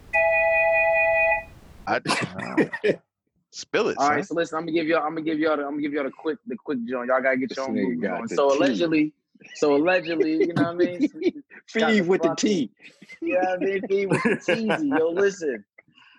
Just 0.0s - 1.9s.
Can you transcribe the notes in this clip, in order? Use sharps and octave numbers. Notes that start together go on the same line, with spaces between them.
E5 G#5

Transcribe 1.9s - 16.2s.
I, spill it, All son. right, so listen. I'm gonna give y'all. I'm gonna give y'all. The, I'm gonna give y'all the quick, the quick joint. Y'all gotta get This your own nigga movie got on. So tea. allegedly, so allegedly, you know what I mean? Feed with the tea. Yeah, I mean, feed with the teasy. Yo, listen.